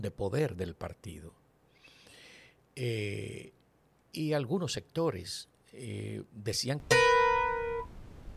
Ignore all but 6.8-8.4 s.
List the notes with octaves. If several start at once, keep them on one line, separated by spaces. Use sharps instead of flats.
A#4 B4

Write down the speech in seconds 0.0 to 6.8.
de poder del partido. Eh, y algunos sectores eh, decían